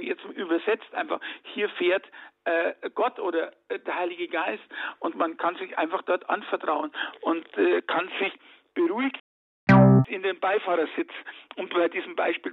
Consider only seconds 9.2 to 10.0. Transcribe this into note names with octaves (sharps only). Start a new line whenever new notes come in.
C3 G3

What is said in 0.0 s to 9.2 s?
jetzt übersetzt einfach, hier fährt äh, Gott oder äh, der Heilige Geist und man kann sich einfach dort anvertrauen und äh, kann sich beruhigt